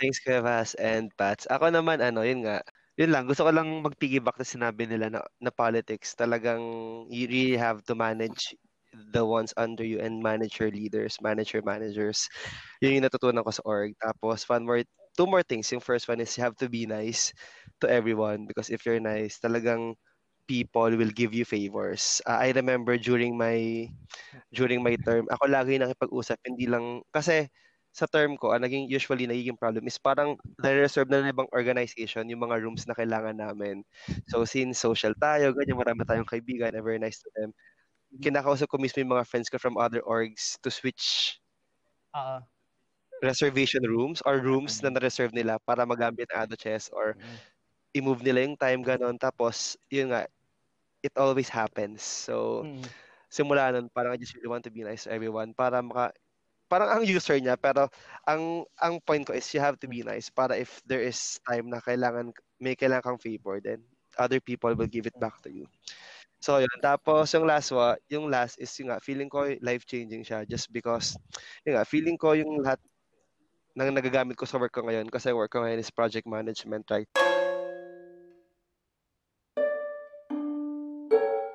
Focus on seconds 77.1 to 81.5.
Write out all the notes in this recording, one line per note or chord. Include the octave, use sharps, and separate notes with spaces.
F3 C5 C#5
D5
D4
A4 A#4 C#5 G5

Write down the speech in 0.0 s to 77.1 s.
Thanks, Kuevas and Pats. Ako naman, ano, yun nga. Yun lang, gusto ko lang mag-piggyback sa sinabi nila na, na politics. Talagang you really have to manage the ones under you and manage your leaders, manage your managers. Yun yung natutunan ko sa org. Tapos, one more, two more things. Yung first one is you have to be nice to everyone because if you're nice, talagang people will give you favors. Uh, I remember during my during my term, ako lagi nakipag-usap, hindi lang, kasi sa term ko, ang naging usually nagiging problem is parang na-reserve na ng ibang organization yung mga rooms na kailangan namin. So since social tayo, ganyan, marami tayong kaibigan, very nice to them. Kinakausap ko mismo yung mga friends ko from other orgs to switch ah, reservation rooms or rooms na na-reserve nila para magamit ang Ado Chess or i-move nila yung time ganon. Tapos, yun nga, it always happens. So, Mm. simula nun, parang I just really want to be nice to everyone para maka, parang ang user niya, pero ang ang point ko is you have to be nice para if there is time na kailangan, may kailangan kang favor, then other people will give it back to you. So, yun. Tapos, yung last wa, yung last is yung nga, feeling ko life-changing siya just because, yung nga, feeling ko yung lahat ng nagagamit ko sa work ko ngayon, kasi work ko ngayon is project management, right?